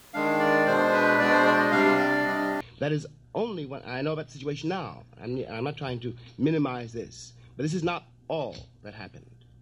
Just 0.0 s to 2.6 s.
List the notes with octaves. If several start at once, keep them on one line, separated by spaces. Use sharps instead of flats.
D#3 G#3 D4 F5
D5
B2 G#3 D4 C5
B4
B2 G#3 D4 D5
C5
D5
D#5
C3 G3 D4 F5
D5
C3 G3 D4 D#5